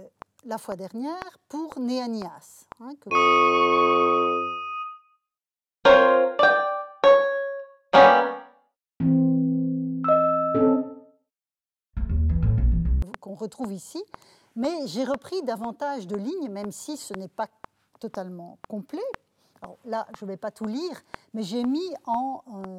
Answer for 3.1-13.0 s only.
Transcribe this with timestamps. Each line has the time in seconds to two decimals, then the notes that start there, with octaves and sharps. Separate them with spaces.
3.11 F2 C#6 D#6 D#7
5.85 C4 F4 A#4 C5 C#5
6.39 D5 G5
7.04 C#5
7.93 G3 A#3 B3 C#4 G4
9.00 E3 C4
10.04 D#5 E6
10.55 C4 C#4 A4
11.97 A3
12.09 D#2
12.29 E3
12.42 A2
12.58 A#1
12.72 E3
12.85 C2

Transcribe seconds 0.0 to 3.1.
la fois dernière pour Néanias, hein,